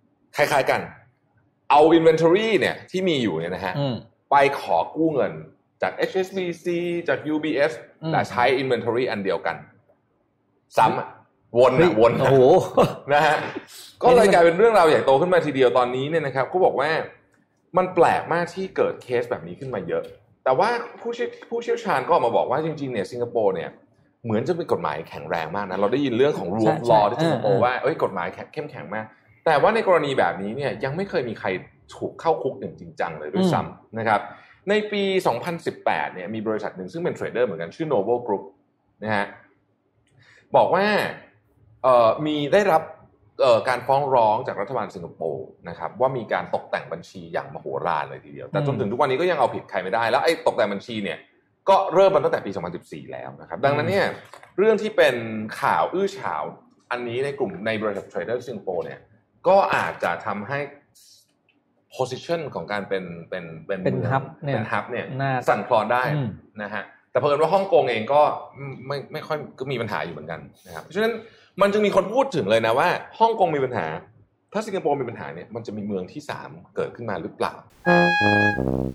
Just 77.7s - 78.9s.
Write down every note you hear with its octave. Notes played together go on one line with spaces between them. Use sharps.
F3 G#5
G#2
C2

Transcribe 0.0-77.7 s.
คล้ายๆกัน เอา inventory เนี่ยที่มีอยู่เนี่ยนะฮะอืม ไปขอกู้เงิน จาก HSBC จาก UBS อืมแต่ใช้ inventory อันเดียวกัน ซ้ำอะวนอะวนโอ้อะโหนะฮะก็เลยกลายเป็นเรื่องราวใหญ่โตขึ้นมาทีเดียวตอนนี้เนี่ยนะครับเขาบอกว่ามันแปลกมากที่เกิดเคสแบบนี้ขึ้นมาเยอะแต่ว่าผู้เชี่ยวผู้เชี่ยวชาญก็ออกมาบอกว่าจริงๆเนี่ยสิงคโปร์เนี่ย เหมือนจะเป็นกฎหมายแข็งแรงมากนะเราได้ยินเรื่องของ rule ใช่ of ใช่ law ที่สิงคโปร์เออเออว่าเอ้ยกฎหมายเข้มแข็งมาก แต่ว่าในกรณีแบบนี้เนี่ยยังไม่เคยมีใครถูกเข้าคุกอย่างจริงจังเลยด้วยซ้ำนะครับในปี 2018 เนี่ยมีบริษัทหนึ่งซึ่งเป็น trader เหมือนกันชื่อ Noble Group นะฮะบอกว่าเอ่อมีได้รับเอ่อการฟ้องร้องจากรัฐบาลสิงคโปร์นะครับว่ามีการตกแต่งบัญชีอย่างมโหฬารเลยทีเดียว แต่จนถึงทุกวันนี้ก็ยังเอาผิดใครไม่ได้ แล้วไอ้ตกแต่งบัญชีเนี่ยก็เริ่มมาตั้งแต่ปี 2014 แล้วนะครับ ดังนั้นเนี่ย เรื่องที่เป็นข่าวอื้อฉาวอันนี้ในกลุ่มในบริษัทเทรดเดอร์สิงคโปร์เนี่ยก็อาจจะทำให้ position ของการเป็นเป็นเป็นเป็นมือง hub เนี่ยเป็นฮับเนี่ยน่าสั่นคลอนได้อืม นะฮะแต่เพิ่นว่าฮ่องกงเองก็ไม่ไม่ค่อยก็มีปัญหาอยู่เหมือนกันนะครับเพราะฉะนั้นมันจึงมีคนพูดถึงเลยนะว่าฮ่องกงมีปัญหาถ้าสิงคโปร์มีปัญหาเนี่ยมันจะมีเมืองที่สามเกิดขึ้นมาหรือเปล่า